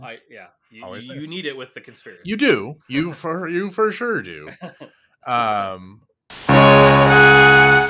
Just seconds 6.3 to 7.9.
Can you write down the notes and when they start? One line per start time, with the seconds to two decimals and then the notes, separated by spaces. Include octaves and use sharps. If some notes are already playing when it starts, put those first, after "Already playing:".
6.49 C#2 G#3 C#5
7.09 G#4 F#5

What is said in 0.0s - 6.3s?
I yeah, you, Always you, need it with the conspiracy. you do. You for you for sure do. Um